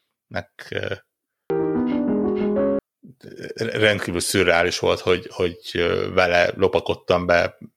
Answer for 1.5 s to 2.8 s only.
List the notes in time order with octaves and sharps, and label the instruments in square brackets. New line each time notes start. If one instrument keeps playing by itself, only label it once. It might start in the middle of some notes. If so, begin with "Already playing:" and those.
Already playing: [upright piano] E3 G4 A#4
D#4
B3
D4
G#3
F#4
G#3
C#4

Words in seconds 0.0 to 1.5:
nek